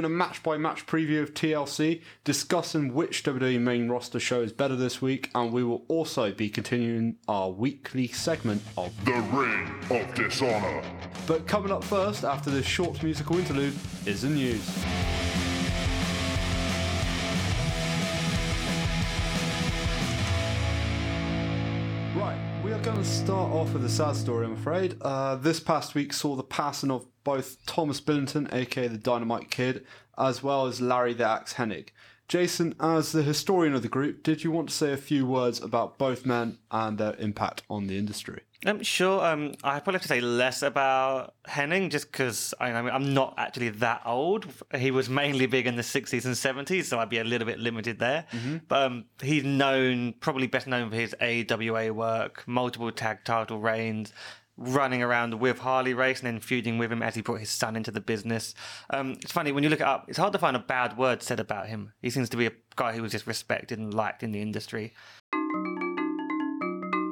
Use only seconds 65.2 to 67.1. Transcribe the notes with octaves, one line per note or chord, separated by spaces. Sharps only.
C#4 D#4 F#4
F#3 D#4
F4
C#4 F4
C#4 D#4 F#4
C#4
D#4
C#4
F#3 F4
F#3
D#4 F#4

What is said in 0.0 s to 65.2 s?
a match by match preview of TLC, discussing which WWE main roster show is better this week, and we will also be continuing our weekly segment of The Ring of Dishonor. But coming up first, after this short musical interlude, is the news. Going to start off with a sad story, I'm afraid. Uh, this past week saw the passing of both Thomas Billington, aka the Dynamite Kid, as well as Larry the Axe Hennig. Jason, as the historian of the group, did you want to say a few words about both men and their impact on the industry? Um, sure. Um, I probably have to say less about Hennig just because I, mean, I'm not actually that old. He was mainly big in the 60s and 70s, so I'd be a little bit limited there. But um, he's known, probably best known for his AWA work, multiple tag title reigns, running around with Harley Race and then feuding with him as he brought his son into the business. Um, it's funny, when you look it up, it's hard to find a bad word said about him. He seems to be a guy who was just respected and liked in the industry.